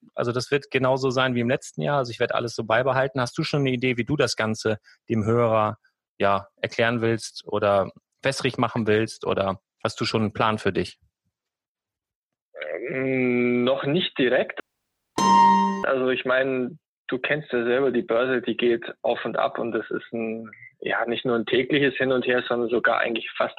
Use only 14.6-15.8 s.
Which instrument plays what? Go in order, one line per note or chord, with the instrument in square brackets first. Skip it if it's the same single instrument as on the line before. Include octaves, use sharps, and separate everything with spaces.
[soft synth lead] G3 [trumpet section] A#5 [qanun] C6